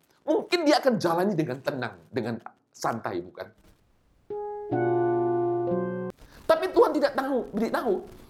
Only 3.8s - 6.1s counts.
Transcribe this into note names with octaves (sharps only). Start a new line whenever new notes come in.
G#4
B2 D4 F4 F#5
F#3 C5